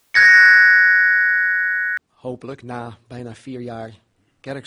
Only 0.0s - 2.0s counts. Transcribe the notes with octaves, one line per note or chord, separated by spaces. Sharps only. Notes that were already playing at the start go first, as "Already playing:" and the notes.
F#6 G#6 A#6 C#7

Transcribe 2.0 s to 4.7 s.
hopelijk na bijna vier jaar kerk